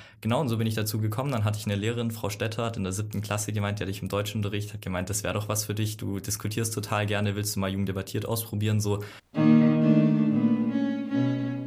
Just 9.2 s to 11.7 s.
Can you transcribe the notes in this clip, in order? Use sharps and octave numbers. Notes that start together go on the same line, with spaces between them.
A#2 D#3 A#3
D#3 A3 D4
A#2 B3
C#4
B2 C#4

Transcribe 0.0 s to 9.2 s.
Genau, und so bin ich dazu gekommen. Dann hatte ich eine Lehrerin, Frau Stetter, hat in der siebten Klasse gemeint, die hatte ich im Deutschunterricht, hat gemeint, das wäre doch was für dich, du diskutierst total gerne, willst du mal Jugend debattiert ausprobieren, so